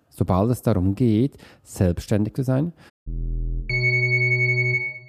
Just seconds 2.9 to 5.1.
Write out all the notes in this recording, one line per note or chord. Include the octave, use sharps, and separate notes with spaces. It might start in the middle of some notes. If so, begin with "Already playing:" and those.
E1
B2 C#7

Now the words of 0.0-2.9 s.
Sobald es darum geht, selbstständig zu sein,